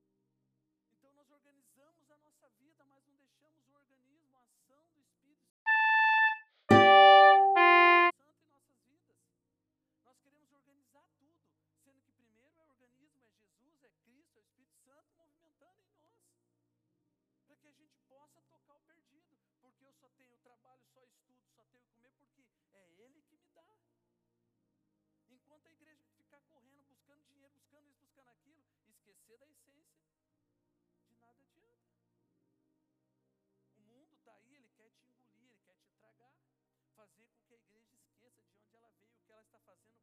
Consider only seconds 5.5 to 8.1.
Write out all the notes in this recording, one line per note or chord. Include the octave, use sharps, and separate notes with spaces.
A5
G4 D5
F4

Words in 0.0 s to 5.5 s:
Então nós organizamos a nossa vida, mas não deixamos o organismo, a ação do Espírito